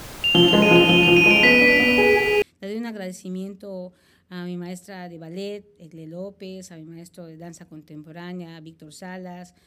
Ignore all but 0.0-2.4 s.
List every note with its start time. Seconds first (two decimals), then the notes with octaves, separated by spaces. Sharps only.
0.24 F7
0.35 F3 G7
0.48 G#3 F7
0.62 D#7
0.71 F3 F7
0.89 F3 G7
1.03 F3 F7
1.17 D#7
1.26 G#3 D7
1.43 B3 B6
1.62 D4
1.80 B3
1.98 G#4
2.16 G#4